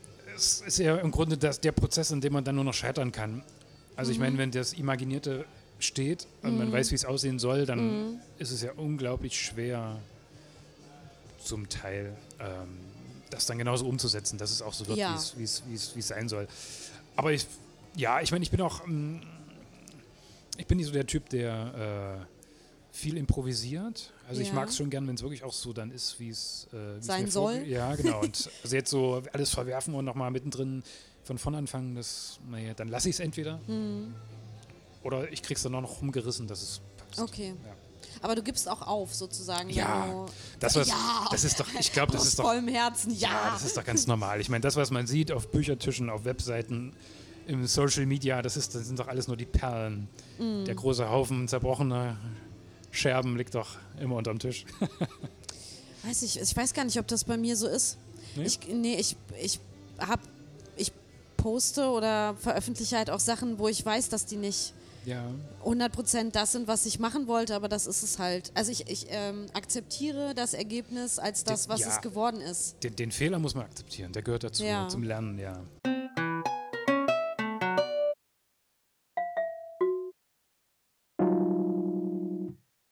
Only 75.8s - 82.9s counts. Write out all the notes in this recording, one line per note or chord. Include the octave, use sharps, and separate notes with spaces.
C4
E3
G#5
A#4
C#4
E5
A3
F#3
D5
F5
E5
F#4
F#3 G3 D#4 F4